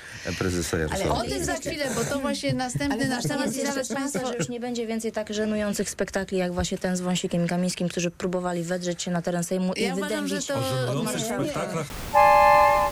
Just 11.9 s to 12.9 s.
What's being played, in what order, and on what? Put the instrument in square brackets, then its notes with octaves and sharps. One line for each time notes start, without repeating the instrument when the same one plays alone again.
[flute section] D5 G#5 A5 C6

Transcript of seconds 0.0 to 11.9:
e, prezesa Jarosława. O tym za chwilę, bo to właśnie następny nasz temat Jest i jeszcze zaraz szansa, Państwo... że już nie będzie więcej tak żenujących spektakli, jak właśnie ten z Wąsikiem Kamińskim, którzy próbowali wedrzeć się na teren Sejmu Ja i uważam, że wydębić to- O żenujących spektaklach